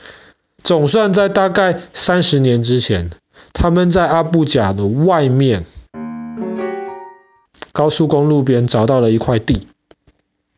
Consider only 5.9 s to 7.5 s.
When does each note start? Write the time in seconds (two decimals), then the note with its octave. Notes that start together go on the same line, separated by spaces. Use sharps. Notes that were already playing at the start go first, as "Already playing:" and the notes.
5.94 D#2
6.37 F#3 A3
6.56 F#4 G4 C#5
6.88 A#5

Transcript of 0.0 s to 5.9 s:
总算在大概三十年之前，他们在阿布贾的外面